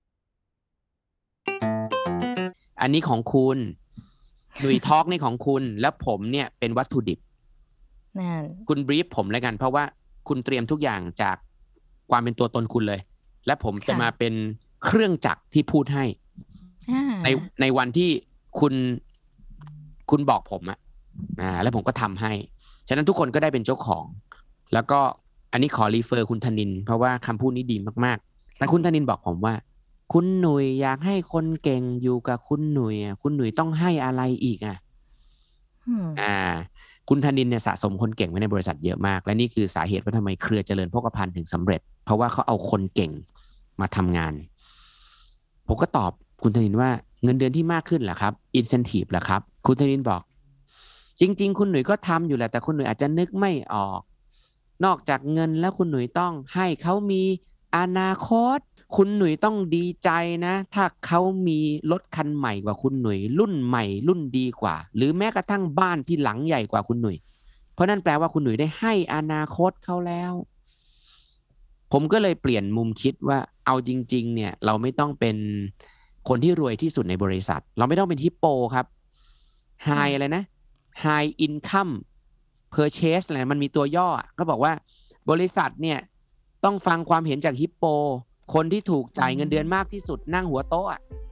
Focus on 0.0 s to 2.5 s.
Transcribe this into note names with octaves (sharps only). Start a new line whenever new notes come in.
G4
A2
C5
F2
B3
F#3